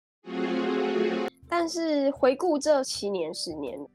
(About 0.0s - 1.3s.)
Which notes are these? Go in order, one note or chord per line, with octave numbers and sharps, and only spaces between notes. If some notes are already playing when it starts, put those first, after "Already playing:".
F#3 A3 C4 F4 F#4 G#4